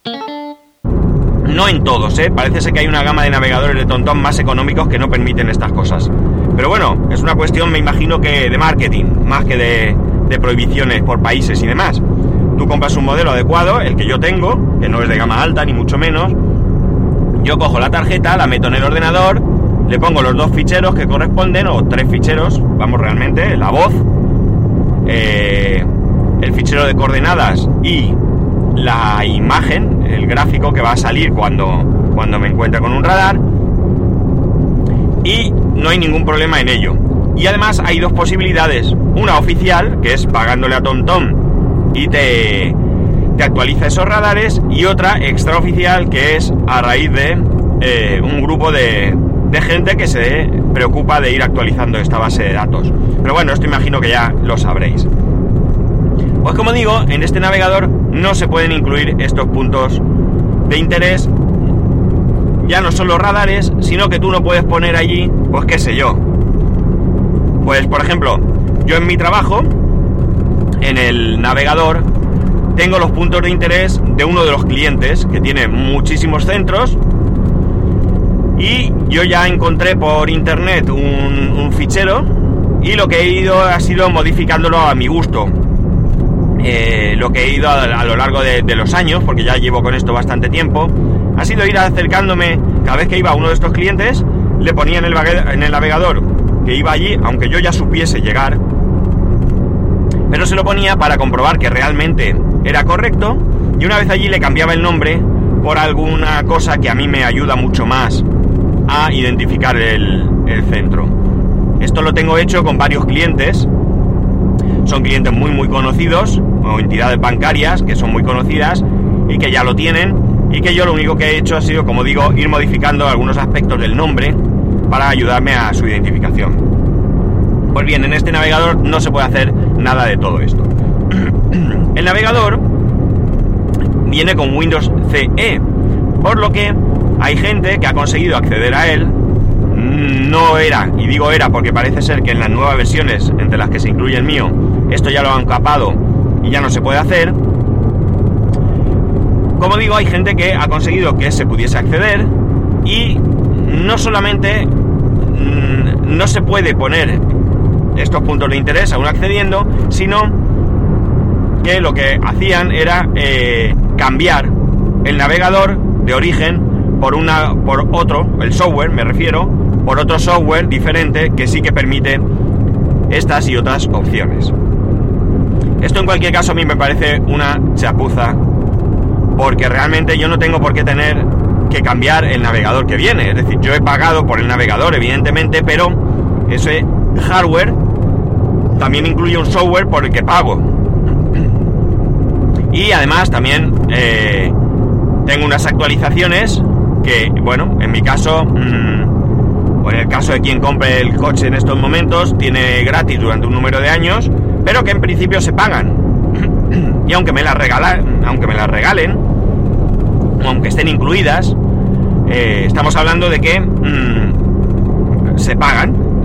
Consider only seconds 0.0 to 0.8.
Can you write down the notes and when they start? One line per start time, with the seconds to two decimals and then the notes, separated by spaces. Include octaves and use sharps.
0.07 A#3
0.14 C#4
0.21 A4
0.28 D4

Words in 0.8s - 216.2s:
No en todos, ¿eh? Parece ser que hay una gama de navegadores de tontón más económicos que no permiten estas cosas. Pero bueno, es una cuestión, me imagino que de marketing, más que de prohibiciones por países y demás. Tú compras un modelo adecuado, el que yo tengo, que no es de gama alta ni mucho menos, yo cojo la tarjeta, la meto en el ordenador, le pongo los dos ficheros que corresponden, o tres ficheros, vamos realmente, la voz, eh, el fichero de coordenadas y la imagen, el gráfico que va a salir cuando, cuando me encuentre con un radar, y no hay ningún problema en ello. Y además hay dos posibilidades, una oficial, que es pagándole a TomTom y te, te actualiza esos radares y otra extraoficial que es a raíz de eh, un grupo de, de gente que se preocupa de ir actualizando esta base de datos. Pero bueno, esto imagino que ya lo sabréis. Pues como digo, en este navegador no se pueden incluir estos puntos de interés. Ya no son los radares, sino que tú no puedes poner allí, pues qué sé yo. Pues por ejemplo, yo en mi trabajo, en el navegador, tengo los puntos de interés de uno de los clientes que tiene muchísimos centros y yo ya encontré por internet un, fichero y lo que he ido ha sido modificándolo a mi gusto. Eh, lo que he ido a, lo largo de, los años, porque ya llevo con esto bastante tiempo, ha sido ir acercándome. Cada vez que iba a uno de estos clientes, le ponía en el, en el navegador que iba allí, aunque yo ya supiese llegar, pero se lo ponía para comprobar que realmente era correcto y una vez allí le cambiaba el nombre por alguna cosa que a mí me ayuda mucho más a identificar el, centro. Esto lo tengo hecho con varios clientes. Son clientes muy muy conocidos o entidades bancarias que son muy conocidas y que ya lo tienen y que yo lo único que he hecho ha sido, como digo, ir modificando algunos aspectos del nombre para ayudarme a su identificación. Pues bien, en este navegador no se puede hacer nada de todo esto. El navegador viene con Windows CE, por lo que hay gente que ha conseguido acceder a él. No era, y digo era porque parece ser que en las nuevas versiones, entre las que se incluye el mío, esto ya lo han capado y ya no se puede hacer. Como digo, hay gente que ha conseguido que se pudiese acceder y no solamente mm, no se puede poner estos puntos de interés aún accediendo, sino que lo que hacían era eh, cambiar el navegador de origen por una por otro, el software me refiero, por otro software diferente que sí que permite estas y otras opciones. Esto en cualquier caso a mí me parece una chapuza porque realmente yo no tengo por qué tener que cambiar el navegador que viene, es decir, yo he pagado por el navegador evidentemente, pero ese hardware también incluye un software por el que pago. Y además también eh, tengo unas actualizaciones que, bueno, en mi caso, mm, o en el caso de quien compre el coche en estos momentos, tiene gratis durante un número de años, pero que en principio se pagan. y aunque me las regalan, aunque me las regalen, aunque estén incluidas, eh, estamos hablando de que mm, se pagan.